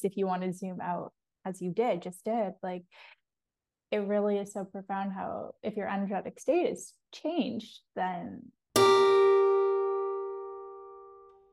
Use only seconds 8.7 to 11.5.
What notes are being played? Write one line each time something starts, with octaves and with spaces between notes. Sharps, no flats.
G4 A#4